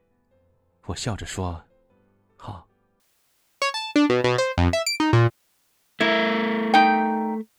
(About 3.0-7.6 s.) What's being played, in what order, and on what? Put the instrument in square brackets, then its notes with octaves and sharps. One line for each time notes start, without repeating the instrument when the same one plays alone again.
[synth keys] C#5
A5
D4
B2
B2
C5
F2
E5
D7
D#4
A#2
[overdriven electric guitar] A3 A#4 [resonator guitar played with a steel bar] E4
[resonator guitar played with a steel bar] D#4 G5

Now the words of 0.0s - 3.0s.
我笑着说：“好，